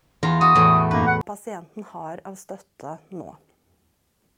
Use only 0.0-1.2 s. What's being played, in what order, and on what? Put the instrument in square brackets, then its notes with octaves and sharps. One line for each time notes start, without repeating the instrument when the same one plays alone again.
[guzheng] E2 F4 A#5
[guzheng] F#4 [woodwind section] D#6
[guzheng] E2 A2 A3
[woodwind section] F#2 A#3 D#4 [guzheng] B4
[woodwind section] F#5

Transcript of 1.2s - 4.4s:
pasienten har av støtte nå.